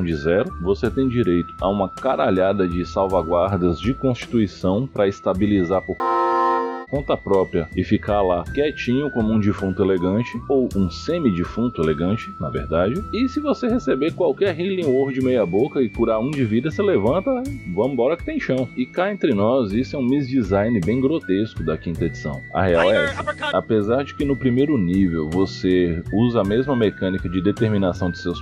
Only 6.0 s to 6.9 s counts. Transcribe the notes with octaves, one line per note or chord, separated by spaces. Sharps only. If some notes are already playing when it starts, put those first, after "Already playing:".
Already playing: C4 F4 A#4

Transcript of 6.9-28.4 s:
conta própria e ficar lá quietinho como um defunto elegante ou um semi-defunto elegante, na verdade. E se você receber qualquer Healing Word meia boca e curar um de vida, você levanta, vambora que tem chão. E cá entre nós, isso é um misdesign bem grotesco da quinta edição. A real é essa. Apesar de que no primeiro nível você usa a mesma mecânica de determinação de seus